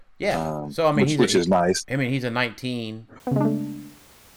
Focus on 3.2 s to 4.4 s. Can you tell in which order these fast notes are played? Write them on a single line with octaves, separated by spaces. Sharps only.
B3 C#3 G#3 D4 A3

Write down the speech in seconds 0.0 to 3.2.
Yeah. Um, so I mean, which, which a, is nice. I mean, he's a 19.